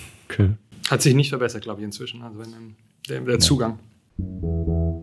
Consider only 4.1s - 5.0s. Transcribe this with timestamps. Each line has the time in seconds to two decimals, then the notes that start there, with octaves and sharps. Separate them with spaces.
4.18 F#2
4.43 E2
4.67 E2